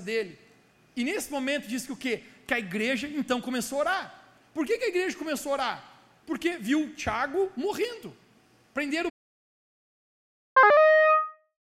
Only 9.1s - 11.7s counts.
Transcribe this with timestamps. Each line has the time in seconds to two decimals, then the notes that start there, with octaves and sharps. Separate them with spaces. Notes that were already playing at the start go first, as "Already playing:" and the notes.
10.56 C5
10.63 G#4
10.70 D5
10.77 D#5